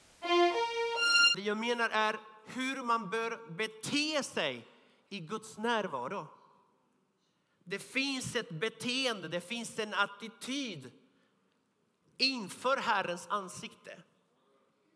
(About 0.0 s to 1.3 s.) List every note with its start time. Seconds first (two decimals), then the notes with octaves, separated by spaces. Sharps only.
0.23 F4
0.55 A#4
0.98 F6